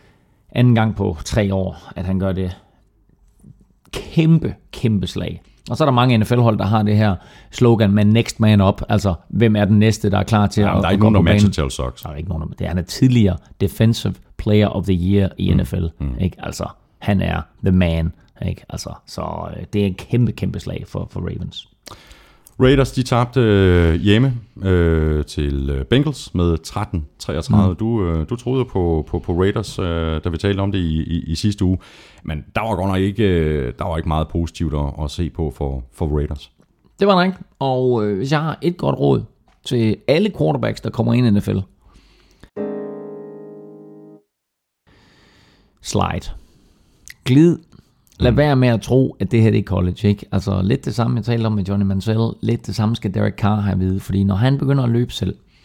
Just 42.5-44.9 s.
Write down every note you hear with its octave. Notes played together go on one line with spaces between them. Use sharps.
D#3 G#3 A3 B3 C4 D4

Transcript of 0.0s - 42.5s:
Anden gang på tre år, at han gør det. Kæmpe, kæmpe slag. Og så er der mange NFL-hold, der har det her slogan med next man up. Altså, hvem er den næste, der er klar til Ja, at, der er at ikke gå nogen, der matcher Sox. Der er ikke nogen, der det er. Han er tidligere Defensive Player of the Year i NFL. Mm. Ikke? Altså, han er the man. Ikke? Altså, så øh, det er en kæmpe, kæmpe slag for, for Ravens. Raiders, de tabte øh, hjemme øh, til øh, Bengals med 13-33. Mm. Du, øh, du troede på, på, på Raiders, øh, da vi talte om det i, i, i sidste uge. Men der var godt nok ikke, øh, der var ikke meget positivt at, at se på for, for Raiders. Det var der ikke. Og øh, hvis jeg har et godt råd til alle quarterbacks, der kommer ind i NFL.